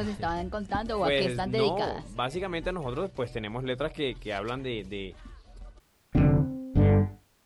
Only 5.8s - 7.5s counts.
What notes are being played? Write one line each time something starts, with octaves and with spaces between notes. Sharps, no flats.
F1 D#2 D3 C4
G1 G2 D3